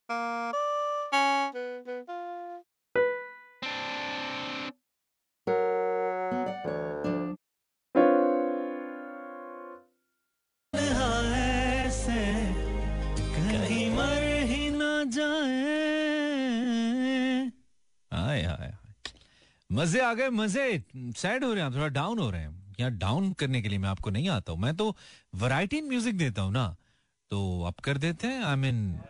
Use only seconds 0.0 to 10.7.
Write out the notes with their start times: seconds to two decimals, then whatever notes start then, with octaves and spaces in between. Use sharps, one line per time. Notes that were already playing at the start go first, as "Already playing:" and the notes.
0.10 A#3
0.53 D5
1.13 C#4
1.55 B3
1.87 B3
2.08 F4
2.96 B4
3.63 C4 D4
5.47 F#3 A#4
6.31 B3
6.46 D5 F#5
6.64 D2 E3 C#5
7.04 F3 D4
7.95 C4 D4 F4 B4 C#5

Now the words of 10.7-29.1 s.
ऐसे कहीं मर ही ना जाए। आए आए मज़े आ गए, मज़े। सैड हो रहे हैं थोड़ा डाउन हो रहे हैं। यहाँ डाउन करने के लिए मैं आपको नहीं आता हूँ। मैं तो वैरायटी म्यूज़िक देता हूँ ना। तो आप कर देते हैं। I mean